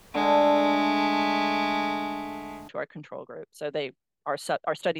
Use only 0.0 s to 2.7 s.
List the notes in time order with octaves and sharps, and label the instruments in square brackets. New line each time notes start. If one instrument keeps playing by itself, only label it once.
[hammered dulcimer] D3 [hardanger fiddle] G#3 A3